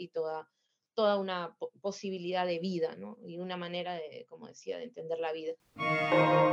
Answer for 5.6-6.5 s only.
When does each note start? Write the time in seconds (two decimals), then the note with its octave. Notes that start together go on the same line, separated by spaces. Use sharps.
5.79 D#3 D#5 F5 C#6
6.12 C5 A#5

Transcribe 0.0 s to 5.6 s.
y toda toda una posibilidad de vida, ¿no? Y una manera de, como decía, de entender la vida.